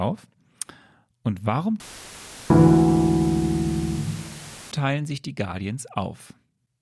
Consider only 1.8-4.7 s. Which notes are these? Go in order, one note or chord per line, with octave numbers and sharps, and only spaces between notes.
G#1 D2 E3